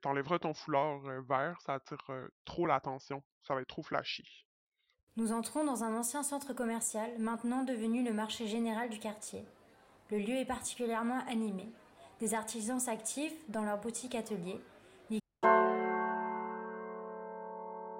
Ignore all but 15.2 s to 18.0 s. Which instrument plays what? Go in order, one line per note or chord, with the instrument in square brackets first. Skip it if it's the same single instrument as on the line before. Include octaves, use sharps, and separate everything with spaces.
[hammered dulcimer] F#3 A3 C5 F#5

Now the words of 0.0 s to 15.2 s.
t'enlèveras ton foulard euh, vert, ça attire trop l'attention, ça va être trop flashy. Nous entrons dans un ancien centre commercial, maintenant devenu le marché général du quartier. Le lieu est particulièrement animé. Des artisans s'activent dans leurs boutiques ateliers. Les